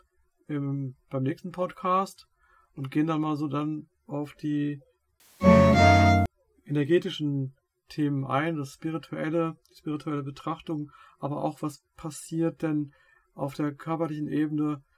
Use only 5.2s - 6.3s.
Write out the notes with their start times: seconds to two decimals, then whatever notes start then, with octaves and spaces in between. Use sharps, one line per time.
5.43 F2 C#3 F#3 A3 C#5
5.75 F#2 D#3 A3 D#4 F5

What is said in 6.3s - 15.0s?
energetischen Themen ein, das spirituelle, die spirituelle Betrachtung, aber auch was passiert denn auf der körperlichen Ebene